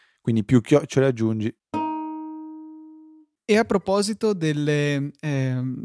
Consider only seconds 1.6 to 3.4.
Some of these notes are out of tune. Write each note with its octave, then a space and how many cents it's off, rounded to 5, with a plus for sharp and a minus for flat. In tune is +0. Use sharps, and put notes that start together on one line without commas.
D#4 +10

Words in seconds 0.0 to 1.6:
Quindi più chiocciole aggiungi.